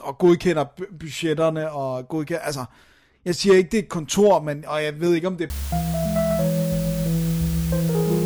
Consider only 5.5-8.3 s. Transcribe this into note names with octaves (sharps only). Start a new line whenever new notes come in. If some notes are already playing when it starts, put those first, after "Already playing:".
Already playing: C#2
E3 F5
E5
G#3
E5
E5
E3 C#5
G#1
E3
C#2
E3 C5
A#4
G#4
G3 F4